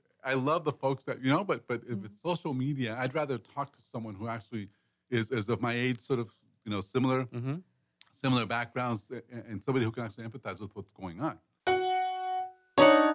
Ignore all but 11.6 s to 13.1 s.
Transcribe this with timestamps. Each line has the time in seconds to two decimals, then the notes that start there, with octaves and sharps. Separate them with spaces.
11.67 F#4 F#5
12.78 D4 D#4 C#5 F#5